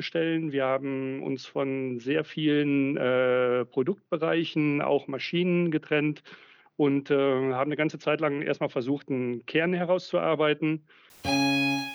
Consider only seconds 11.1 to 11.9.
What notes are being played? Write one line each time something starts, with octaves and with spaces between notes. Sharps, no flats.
C#3 G#5